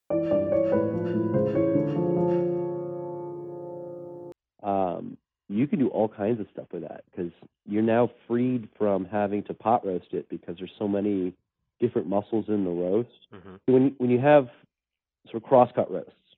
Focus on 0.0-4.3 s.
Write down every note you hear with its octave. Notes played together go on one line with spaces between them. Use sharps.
E3 D5
G2 D5
E3 C#5
A2 B4
F3
A2
C#3 C5
E3 C#5
D3
F3
F3